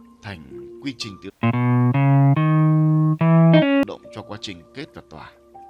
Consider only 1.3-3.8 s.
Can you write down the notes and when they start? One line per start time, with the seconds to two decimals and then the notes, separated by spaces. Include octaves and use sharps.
1.43 A#2
1.53 B2
1.94 C#3
2.36 D#3
3.21 E3
3.54 D#4
3.62 C#4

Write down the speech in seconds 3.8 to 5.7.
động cho quá trình kết và tỏa.